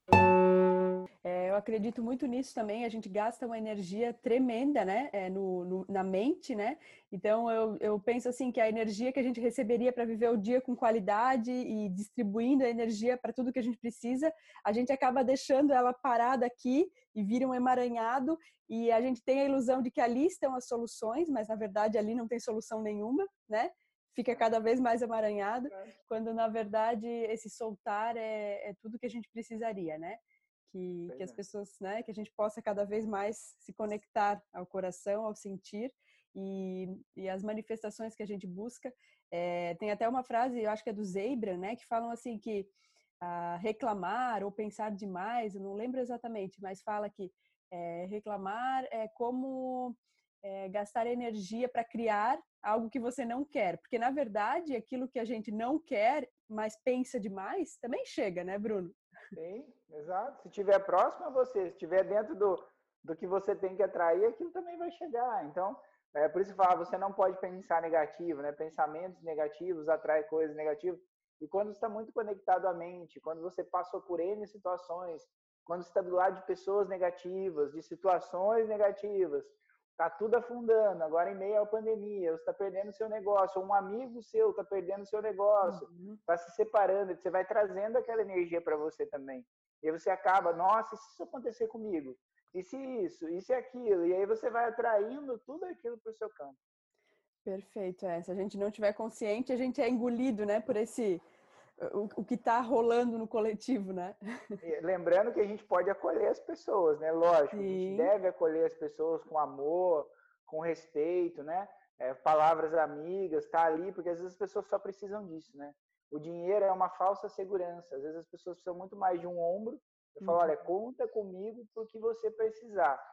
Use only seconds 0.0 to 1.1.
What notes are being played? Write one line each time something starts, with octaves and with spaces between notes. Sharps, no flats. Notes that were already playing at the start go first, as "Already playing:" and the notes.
F#3 A5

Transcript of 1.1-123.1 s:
É, eu acredito muito nisso também. A gente gasta uma energia tremenda, né, é, no, no, na mente, né? Então eu, eu penso assim que a energia que a gente receberia para viver o dia com qualidade e distribuindo a energia para tudo que a gente precisa, a gente acaba deixando ela parada aqui e vira um emaranhado e a gente tem a ilusão de que ali estão as soluções, mas na verdade ali não tem solução nenhuma, né? Fica cada vez mais emaranhado, quando na verdade esse soltar é, é tudo que a gente precisaria, né? Que, que as é. pessoas, né, que a gente possa cada vez mais se conectar ao coração, ao sentir e, e as manifestações que a gente busca. É, tem até uma frase, eu acho que é do Zeibra, né, que falam assim que ah, reclamar ou pensar demais, eu não lembro exatamente, mas fala que é, reclamar é como é, gastar energia para criar algo que você não quer. Porque, na verdade, aquilo que a gente não quer, mas pensa demais, também chega, né, Bruno? Sim, exato. Se estiver próximo a você, se estiver dentro do, do que você tem que atrair, aquilo também vai chegar. Então, é por isso que fala, você não pode pensar negativo, né? Pensamentos negativos atraem coisas negativas. E quando está muito conectado à mente, quando você passou por N situações, quando está do lado de pessoas negativas, de situações negativas, está tudo afundando, agora em meio à pandemia, você está perdendo seu negócio, um amigo seu está perdendo seu negócio, está uhum. Tá se separando, você vai trazendo aquela energia para você também. E aí você acaba, nossa, e se isso acontecer comigo? E se isso? E se aquilo? E aí você vai atraindo tudo aquilo para o seu campo. Perfeito, é. Se a gente não tiver consciente, a gente é engolido, né, por esse o, o que está rolando no coletivo, né? Lembrando que a gente pode acolher as pessoas, né? Lógico, Sim. a gente deve acolher as pessoas com amor, com respeito, né? É, palavras amigas, tá ali, porque às vezes as pessoas só precisam disso, né? O dinheiro é uma falsa segurança. Às vezes as pessoas precisam muito mais de um ombro eu falo, olha, uhum. conta comigo para o que você precisar.